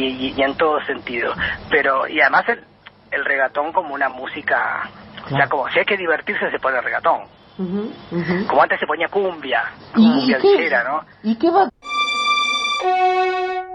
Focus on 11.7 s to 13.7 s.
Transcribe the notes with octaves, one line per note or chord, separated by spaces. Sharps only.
D6
F#4